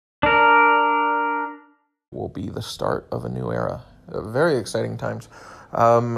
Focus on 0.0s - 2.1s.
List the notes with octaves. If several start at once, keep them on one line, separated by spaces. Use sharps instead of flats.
D4 A#4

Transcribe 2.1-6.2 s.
will be the start of a new era. Very exciting times. Um,